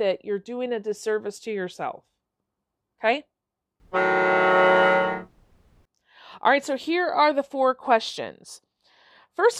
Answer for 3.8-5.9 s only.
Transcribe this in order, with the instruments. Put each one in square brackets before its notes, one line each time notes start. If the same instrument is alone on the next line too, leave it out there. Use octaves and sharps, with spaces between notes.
[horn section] A2 D#3 E3 F#3